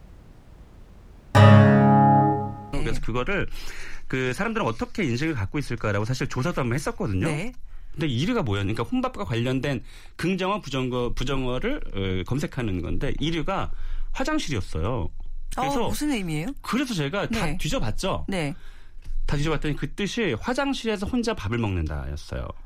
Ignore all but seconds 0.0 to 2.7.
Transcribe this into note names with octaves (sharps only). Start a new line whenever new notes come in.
G#2 C#3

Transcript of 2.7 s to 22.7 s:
네. 그래서 그거를 그 사람들은 어떻게 인식을 갖고 있을까라고 사실 조사도 한번 했었거든요. 네. 근데 1위가 뭐예요? 그러니까 혼밥과 관련된 긍정어, 부정어, 부정어를 어, 검색하는 건데 1위가 화장실이었어요. 그래서 어, 무슨 의미예요? 그래서 제가 다 네. 뒤져봤죠. 네. 다 뒤져봤더니 그 뜻이 화장실에서 혼자 밥을 먹는다였어요.